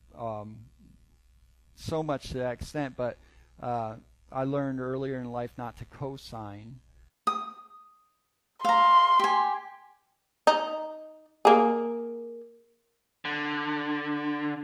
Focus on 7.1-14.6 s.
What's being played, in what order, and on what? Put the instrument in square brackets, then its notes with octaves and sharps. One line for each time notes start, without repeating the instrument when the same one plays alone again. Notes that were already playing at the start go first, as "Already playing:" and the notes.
[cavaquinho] D#6
[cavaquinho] F5 A#5 [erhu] C6
[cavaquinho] G4 G#5
[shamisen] D#4
A#3 G#4
[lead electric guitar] D3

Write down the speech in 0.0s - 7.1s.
um, so much to that extent, but uh, I learned earlier in life not to co-sign